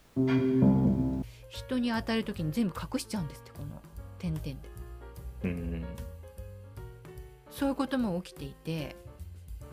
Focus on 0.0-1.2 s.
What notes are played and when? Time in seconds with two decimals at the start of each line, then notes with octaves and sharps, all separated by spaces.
0.16 C3
0.38 C3
0.62 C2
0.85 C2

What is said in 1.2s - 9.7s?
人に与える時に全部隠しちゃうんですってこの点々で。うん。そういうことも起きていて